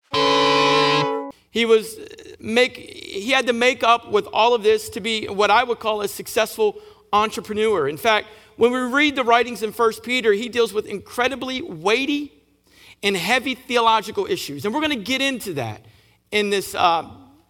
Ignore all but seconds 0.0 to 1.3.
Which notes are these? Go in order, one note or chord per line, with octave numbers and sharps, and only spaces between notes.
D3 C#4 A4 B4